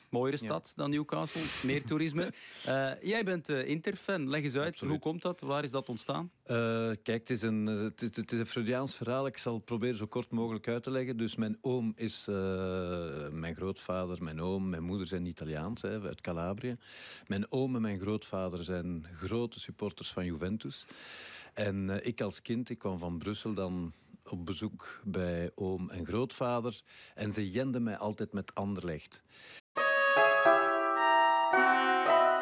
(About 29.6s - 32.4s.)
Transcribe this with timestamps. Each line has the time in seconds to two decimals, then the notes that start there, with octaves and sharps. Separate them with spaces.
29.77 C#5 D#5
30.17 G#4 E5 G#5
30.45 E4 G4 E5
30.98 A#5
31.53 C4 F#4
32.06 D#5 E5 B5